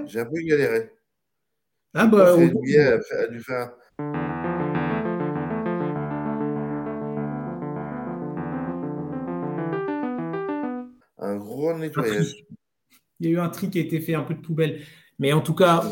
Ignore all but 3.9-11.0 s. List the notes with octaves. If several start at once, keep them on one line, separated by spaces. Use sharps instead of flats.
D3
E2
E2
F3
D3
E2
A3
F3
D3
E2
A3
F3
D3
D2
D4
A3
D3
D2
D4
A3
D3
D2
B3
F3
D3
D2
B3
F3
D3
E2
C4
F3
D3
E2
C4
F3
D3
E3
G4
D4
B3
E3
G4
D4
B3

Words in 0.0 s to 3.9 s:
J'ai un peu galéré. Ah bah. a dû faire